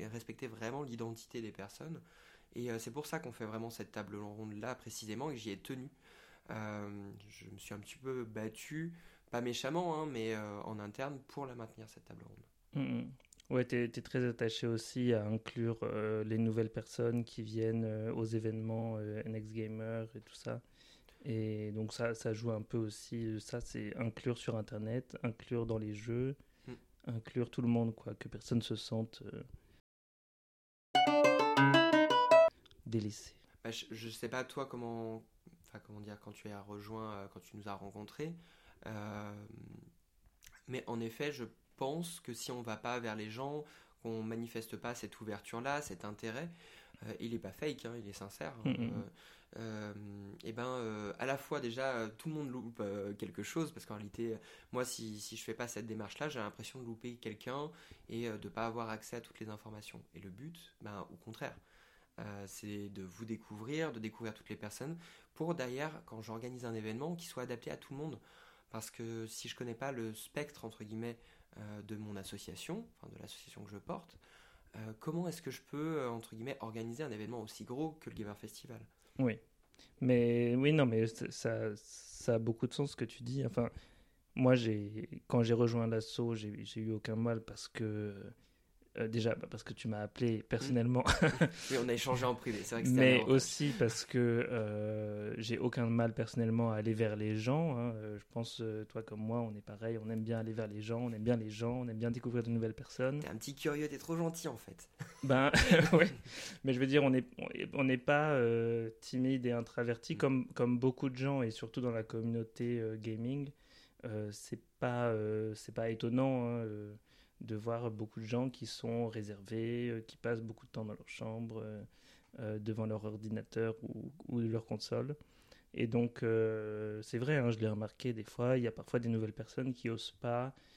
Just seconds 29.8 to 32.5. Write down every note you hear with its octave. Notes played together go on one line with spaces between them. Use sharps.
F#5
D4
C5
A4
C#3
E4
D#4
B4
E5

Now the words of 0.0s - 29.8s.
respecter vraiment l'identité des personnes. Et euh, c'est pour ça qu'on fait vraiment cette table ronde là précisément et j'y ai tenu. je me suis un petit peu battu, pas méchamment, hein, mais en interne pour la maintenir cette table ronde. Mm, mm. Ouais, tu es, très attaché aussi à inclure les nouvelles personnes qui viennent aux événements NX Gamer et tout ça. Et donc ça, ça joue un peu aussi, ça c'est inclure sur Internet, inclure dans les jeux, hmm. inclure tout le monde, quoi, que personne se sente euh,